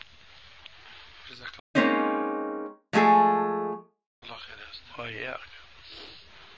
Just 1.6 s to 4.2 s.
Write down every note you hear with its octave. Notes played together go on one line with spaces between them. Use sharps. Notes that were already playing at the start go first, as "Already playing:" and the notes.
G#3 A#3 C4 C#4 D#4
F3 G#3 A3 G#4 A4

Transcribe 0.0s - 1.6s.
جزاك